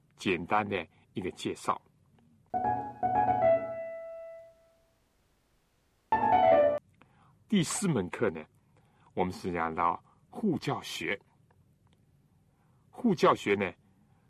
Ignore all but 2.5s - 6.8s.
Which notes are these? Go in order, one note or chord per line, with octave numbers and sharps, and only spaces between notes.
F#5
G#5
F#5
G#5
F#5
E5
A5
G#5
F#5
E5
D5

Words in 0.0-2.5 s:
简单的一个介绍。